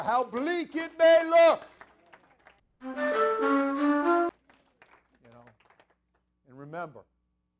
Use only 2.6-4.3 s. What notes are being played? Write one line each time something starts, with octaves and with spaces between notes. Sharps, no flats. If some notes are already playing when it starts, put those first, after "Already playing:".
C4
D5
A4
C#4
D4
F4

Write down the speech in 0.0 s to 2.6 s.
how bleak it may look.